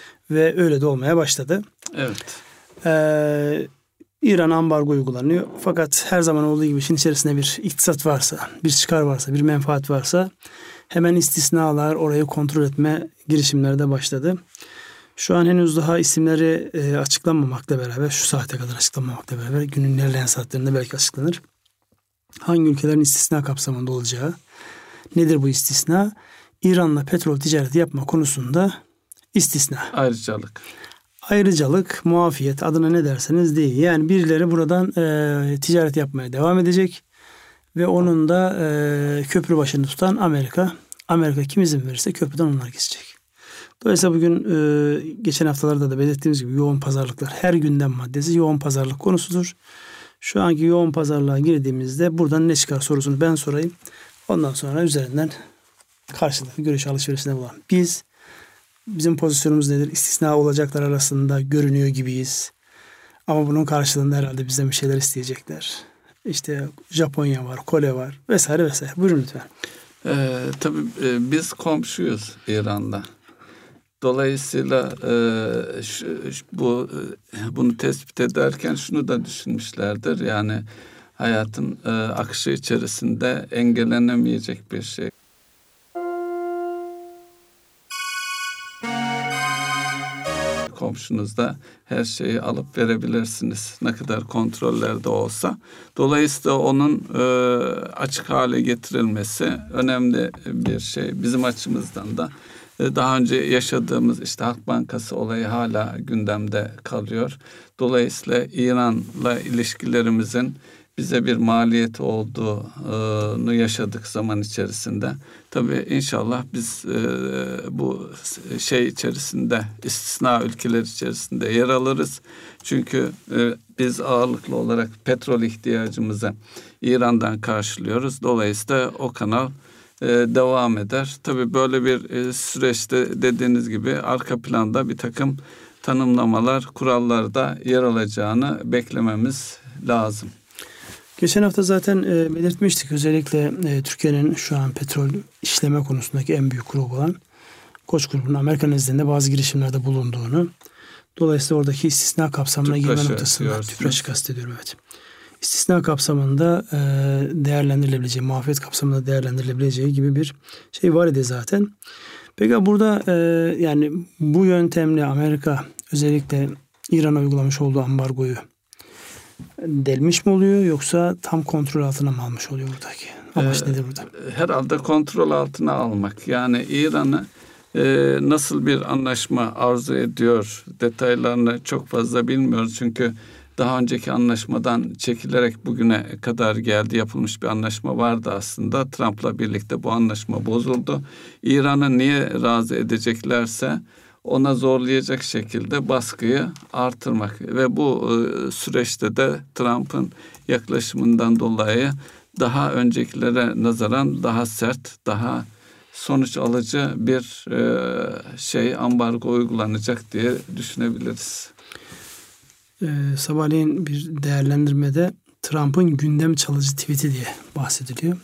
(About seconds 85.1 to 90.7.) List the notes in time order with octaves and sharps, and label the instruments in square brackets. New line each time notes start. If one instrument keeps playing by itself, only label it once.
[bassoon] F4
[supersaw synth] C#6 F#6 D#7
[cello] C#3 F#5 [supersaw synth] A#3
[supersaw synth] C6 D#6 G6
D#2 C#5 D#5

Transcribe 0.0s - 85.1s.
ve öyle de olmaya başladı. Evet. Ee, İran ambargo uygulanıyor. Fakat her zaman olduğu gibi işin içerisinde bir iktisat varsa, bir çıkar varsa, bir menfaat varsa hemen istisnalar, orayı kontrol etme girişimleri de başladı. Şu an henüz daha isimleri e, açıklanmamakla beraber, şu saate kadar açıklanmamakla beraber günün ilerleyen saatlerinde belki açıklanır. Hangi ülkelerin istisna kapsamında olacağı, nedir bu istisna? İran'la petrol ticareti yapma konusunda istisna. Ayrıcalık. Ayrıcalık, muafiyet adına ne derseniz değil. Yani birileri buradan e, ticaret yapmaya devam edecek ve onun da e, köprü başını tutan Amerika. Amerika kim izin verirse köprüden onlar geçecek. Dolayısıyla bugün e, geçen haftalarda da belirttiğimiz gibi yoğun pazarlıklar her gündem maddesi yoğun pazarlık konusudur. Şu anki yoğun pazarlığa girdiğimizde buradan ne çıkar sorusunu ben sorayım. Ondan sonra üzerinden karşılıklı görüş alışverişinde bulalım. Biz Bizim pozisyonumuz nedir? İstisna olacaklar arasında görünüyor gibiyiz. Ama bunun karşılığında herhalde bizden bir şeyler isteyecekler. İşte Japonya var, Kore var vesaire vesaire. Buyurun lütfen. Ee, tabii e, biz komşuyuz İran'da. Dolayısıyla e, şu, bu e, bunu tespit ederken şunu da düşünmüşlerdir. Yani hayatın e, akışı içerisinde engellenemeyecek bir şey.